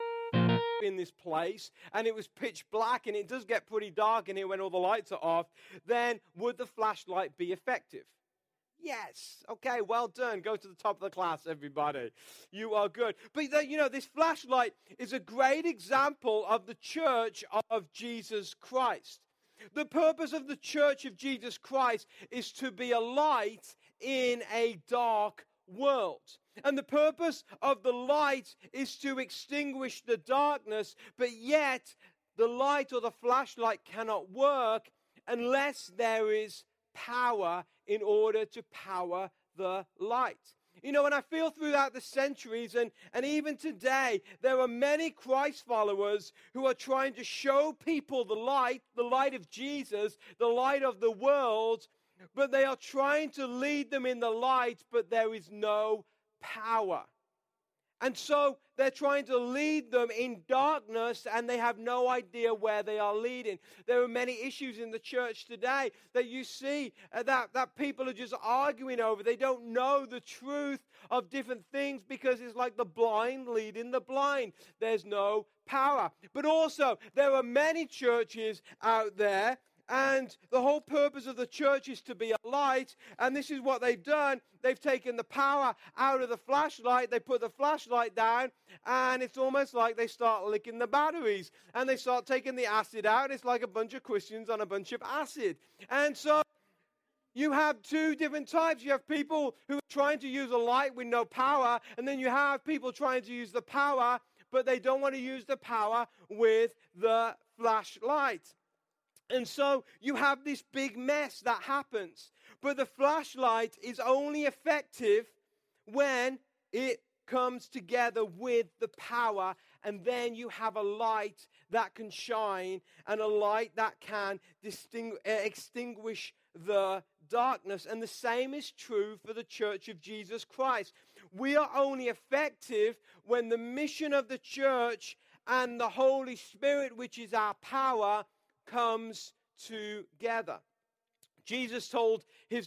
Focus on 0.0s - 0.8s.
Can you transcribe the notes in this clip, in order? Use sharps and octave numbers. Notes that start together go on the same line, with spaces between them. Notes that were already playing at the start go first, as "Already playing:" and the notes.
Already playing: A#4
A#2 F3 A#3 C5
A#4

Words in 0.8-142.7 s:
in this place and it was pitch black and it does get pretty dark in here when all the lights are off, then would the flashlight be effective? Yes. Okay, well done. Go to the top of the class, everybody. You are good. But, you know, this flashlight is a great example of the church of Jesus Christ. The purpose of the church of Jesus Christ is to be a light in a dark world. And the purpose of the light is to extinguish the darkness, but yet the light or the flashlight cannot work unless there is power in order to power the light. You know, and I feel throughout the centuries and, and even today, there are many Christ followers who are trying to show people the light, the light of Jesus, the light of the world, but they are trying to lead them in the light, but there is no power. And so they're trying to lead them in darkness and they have no idea where they are leading. There are many issues in the church today that you see uh, that, that people are just arguing over. They don't know the truth of different things because it's like the blind leading the blind. There's no power. But also, there are many churches out there and the whole purpose of the church is to be a light. And this is what they've done. They've taken the power out of the flashlight. They put the flashlight down. And it's almost like they start licking the batteries. And they start taking the acid out. It's like a bunch of Christians on a bunch of acid. And so you have two different types. You have people who are trying to use a light with no power. And then you have people trying to use the power, but they don't want to use the power with the flashlight. And so you have this big mess that happens. But the flashlight is only effective when it comes together with the power, and then you have a light that can shine and a light that can uh, extinguish the darkness. And the same is true for the church of Jesus Christ. We are only effective when the mission of the church and the Holy Spirit, which is our power, comes together. Jesus told his